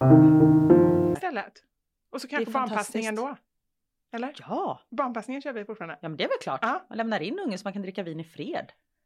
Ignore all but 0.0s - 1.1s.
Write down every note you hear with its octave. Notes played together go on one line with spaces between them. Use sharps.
C3
D#3
D#3
F3